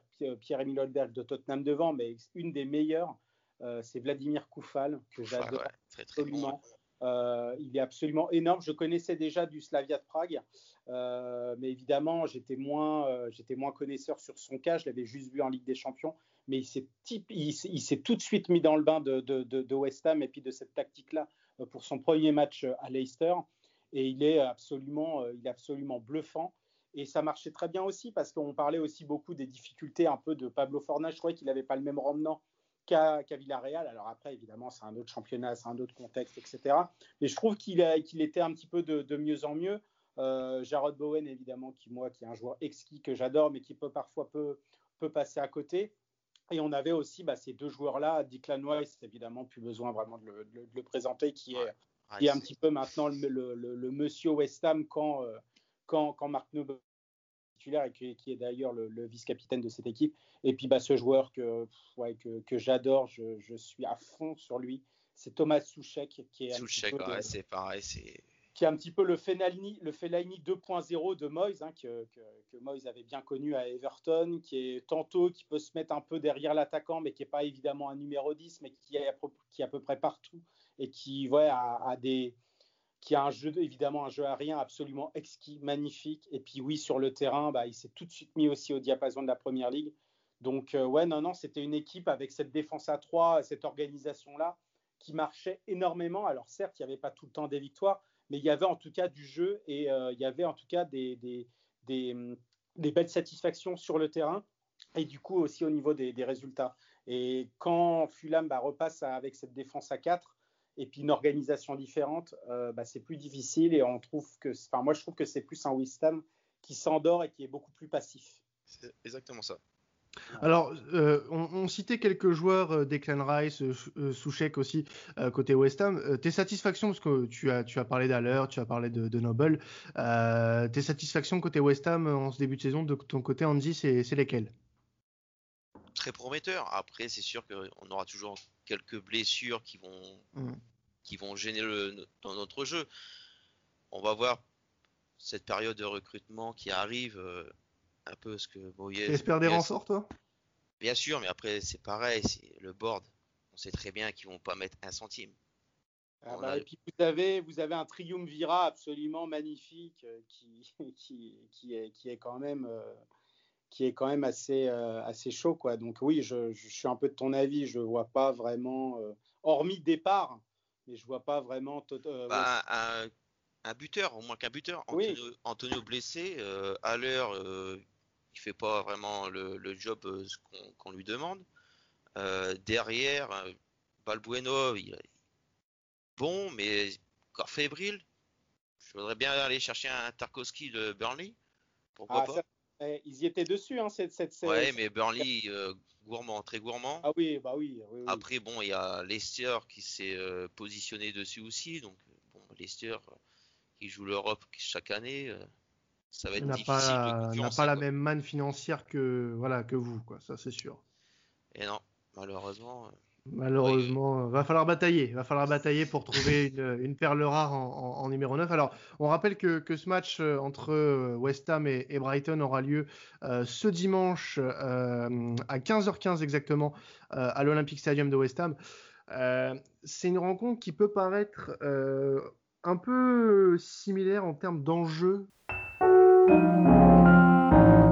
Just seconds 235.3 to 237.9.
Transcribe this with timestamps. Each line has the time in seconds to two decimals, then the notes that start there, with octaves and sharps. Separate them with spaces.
235.49 E7
235.81 F#4 A4
236.28 F3 G3 D#4 F5 D#7
236.65 B1 C#3 C4
237.05 F6
237.51 A1 D#4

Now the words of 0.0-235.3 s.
Pierre-Emile Holberg de Tottenham devant mais une des meilleures c'est Vladimir Koufal, que j'adore absolument. Euh, il est absolument énorme. Je connaissais déjà du Slavia de Prague, euh, mais évidemment, j'étais moins, j'étais moins connaisseur sur son cas. Je l'avais juste vu en Ligue des Champions, mais il s'est, il, s'est tout de suite mis dans le bain de, de, de, West Ham et puis de cette tactique-là pour son premier match à Leicester. Et il est absolument, il est absolument bluffant. Et ça marchait très bien aussi parce qu'on parlait aussi beaucoup des difficultés un peu de Pablo Forna. Je croyais qu'il n'avait pas le même rendement qu'à Villarreal. Alors après, évidemment, c'est un autre championnat, c'est un autre contexte, etc. Mais je trouve qu'il était un petit peu de, mieux en mieux. Euh, Jarrod Bowen, évidemment, qui moi, qui est un joueur exquis que j'adore, mais qui peut parfois peut, peut passer à côté. Et on avait aussi bah, ces deux joueurs-là, Declan Weiss, évidemment, plus besoin vraiment de le, présenter, qui est, qui est un petit peu maintenant le, le monsieur West Ham quand, euh, quand, quand Mark Noble et qui, est d'ailleurs le, vice-capitaine de cette équipe. Et puis bah, ce joueur que, que, j'adore, je, suis à fond sur lui, c'est Thomas Souchek qui est. Souchek, ouais, c'est pareil, c'est qui est un petit peu le Fellaini, le 2.0 de Moyes, hein, que, que, Moyes avait bien connu à Everton, qui est tantôt qui peut se mettre un peu derrière l'attaquant, mais qui n'est pas évidemment un numéro 10, mais qui est à peu, qui est à peu près partout et qui ouais, a, des qui a un jeu évidemment un jeu aérien absolument exquis, magnifique. Et puis oui, sur le terrain, bah, il s'est tout de suite mis aussi au diapason de la première ligue. Donc euh, ouais, non, non, c'était une équipe avec cette défense à 3, cette organisation-là, qui marchait énormément. Alors certes, il n'y avait pas tout le temps des victoires, mais il y avait en tout cas du jeu et euh, il y avait en tout cas des, belles satisfactions sur le terrain et du coup aussi au niveau des, résultats. Et quand Fulham bah, repasse avec cette défense à 4 et puis une organisation différente, euh, bah, c'est plus difficile et on trouve que, enfin moi je trouve que c'est plus un West qui s'endort et qui est beaucoup plus passif. C'est exactement ça. Alors, euh, on, citait quelques joueurs, euh, Declan Rice, euh, Souchek aussi, côté West Ham. tes satisfactions, parce que tu as, tu as parlé d'Aller, tu as parlé de, de Noble, tes satisfactions côté West Ham en ce début de saison, de ton côté, Andy, c'est lesquelles? Très prometteur. Après, c'est sûr qu'on aura toujours quelques blessures qui vont, mm. qui vont gêner le, dans notre jeu. On va voir cette période de recrutement qui arrive un peu ce que Moyes. Tu espères des renforts, toi? Bien sûr, mais après, c'est pareil, c'est le board. On sait très bien qu'ils vont pas mettre un centime. Ah bah, Et puis vous avez, vous avez un triumvirat absolument magnifique euh, qui, qui, qui, est, qui est quand même, euh, qui est quand même assez, euh, assez chaud. Quoi. Donc oui, je, je, suis un peu de ton avis. Je vois pas vraiment, hormis départ, mais je vois pas vraiment. Bah, un, un, buteur, au moins qu'un buteur. Antonio, Antonio blessé, à l'heure, il fait pas vraiment le, job euh, qu'on lui demande. Euh, derrière, euh, Balbueno, il est bon, mais encore fébrile. Je voudrais bien aller chercher un Tarkovsky de Burnley. Pourquoi ah, pas? Ils y étaient dessus, hein, cette, cette Ouais, mais Burnley, gourmand, très gourmand. Ah oui, bah oui. Après, bon, il y a Leicester qui s'est positionné dessus aussi. Donc, bon, Leicester qui joue l'Europe chaque année ça va être n'a Pas, n'a pas la même manne financière que voilà que vous, quoi. Ça c'est sûr. Et non, malheureusement. Euh, malheureusement, va falloir batailler, va falloir batailler pour trouver une, une perle rare en, en, numéro 9. Alors, on rappelle que, que ce match euh, entre euh, West Ham et, et Brighton aura lieu ce dimanche euh, à 15h15 exactement à l'Olympic Stadium de West Ham. c'est une rencontre qui peut paraître un peu similaire en termes d'enjeux.